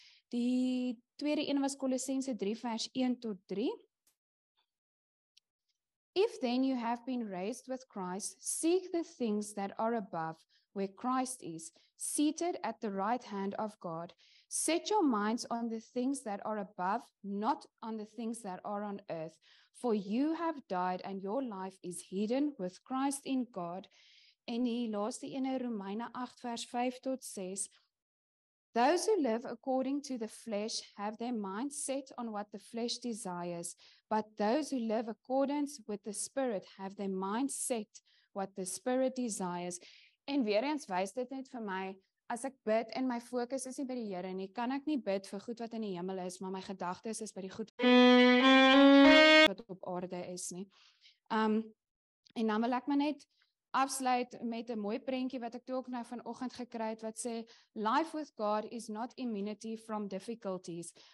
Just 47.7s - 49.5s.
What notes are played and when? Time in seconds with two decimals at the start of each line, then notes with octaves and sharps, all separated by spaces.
47.81 B3
48.42 C4
48.73 C#4
49.04 D#4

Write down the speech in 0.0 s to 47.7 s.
Die tweede een was Kolossense 3 vers 1 tot 3. If then you have been raised with Christ, seek the things that are above, where Christ is, seated at the right hand of God. Set your minds on the things that are above, not on the things that are on earth. For you have died, and your life is hidden with Christ in God. En die laaste ene Romeine 8 vers 5 tot 6 Those who live according to the flesh have their mind set on what the flesh desires, but those who live accordance with the spirit have their mind set what the spirit desires. En weer eens wys dit net vir my as ek bid en my fokus is nie by die Here nie, kan ek nie bid vir goed wat in die hemel is, maar my gedagtes is by die goed